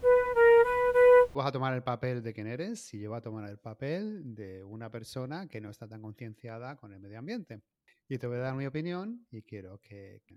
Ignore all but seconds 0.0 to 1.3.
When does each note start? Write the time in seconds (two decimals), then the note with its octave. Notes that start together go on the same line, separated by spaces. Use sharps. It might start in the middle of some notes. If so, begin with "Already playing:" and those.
0.03 B4
0.34 A#4
0.64 B4
0.94 B4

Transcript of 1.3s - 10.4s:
vas a tomar el papel de quién eres y yo voy a tomar el papel de una persona que no está tan concienciada con el medio ambiente. Y te voy a dar mi opinión y quiero que